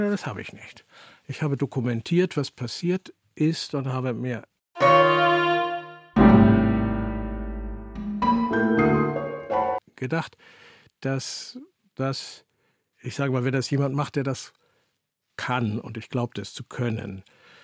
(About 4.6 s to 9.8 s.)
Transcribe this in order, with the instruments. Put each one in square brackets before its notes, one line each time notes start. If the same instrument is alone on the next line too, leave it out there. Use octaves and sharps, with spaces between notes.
[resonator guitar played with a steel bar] D#3 C#5 [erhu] F4
[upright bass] A#1 [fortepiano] A2 C3 G3
[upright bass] G#1
G#3
[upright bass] A#3 [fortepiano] B5
[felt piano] A2 A#3 E4 G6
D2 A#3 F#4 A#4 D#6 C7
C6
C#5
C5 C#5 F#5 A5 B5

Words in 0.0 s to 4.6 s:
Nein, das habe ich nicht. Ich habe dokumentiert, was passiert ist und habe mir